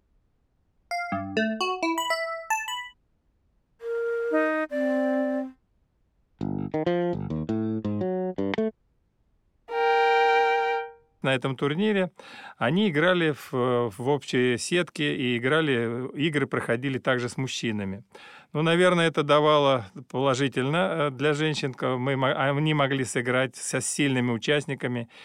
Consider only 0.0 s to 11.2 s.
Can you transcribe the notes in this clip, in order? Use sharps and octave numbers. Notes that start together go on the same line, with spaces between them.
F5
G2
A3
F#4
E4
B5
E5
A5
B5
A#4
D#4
C4 D5
G1
D#3
F3
G1
D#2
A2
G#2
F#3
G2
A3
A#4 G5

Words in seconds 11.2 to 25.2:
на этом турнире, они играли в, в общей сетке и играли, игры проходили также с мужчинами. Ну, наверное, это давало положительно э, для женщин. Мы, они могли сыграть со сильными участниками